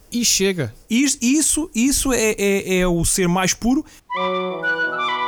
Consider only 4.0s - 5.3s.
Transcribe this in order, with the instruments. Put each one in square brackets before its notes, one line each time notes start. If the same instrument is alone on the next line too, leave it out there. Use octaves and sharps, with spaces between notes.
[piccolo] B5
[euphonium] F#3 [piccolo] D6
[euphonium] E3
[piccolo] F#6
F#6
[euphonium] B2
[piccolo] E6
D6
B5